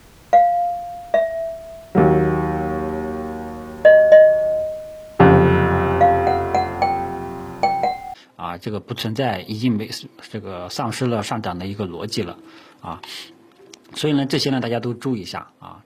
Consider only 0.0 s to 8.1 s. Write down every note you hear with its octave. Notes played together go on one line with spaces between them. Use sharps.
F5
E5
D#2 D#3 F#3
D#5
D#5
F#1 F2 C3
F5
F#5
F#5
G5
G5
F#5